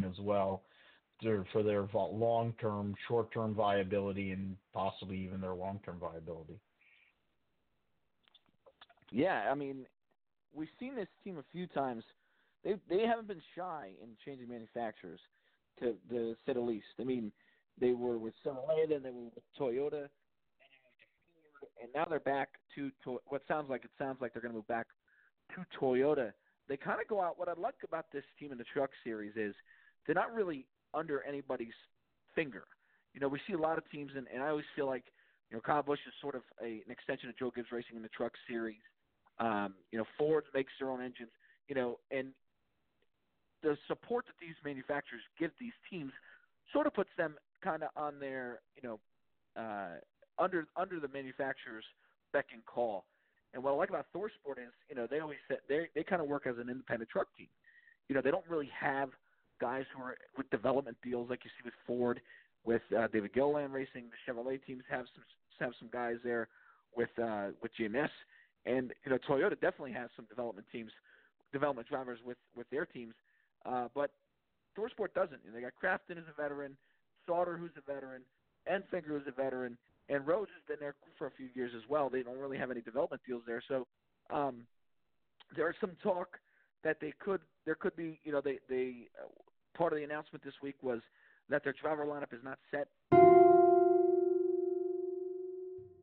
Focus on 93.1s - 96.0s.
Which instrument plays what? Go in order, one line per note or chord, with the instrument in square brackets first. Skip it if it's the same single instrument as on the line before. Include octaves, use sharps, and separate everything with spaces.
[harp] F4 [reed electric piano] F#4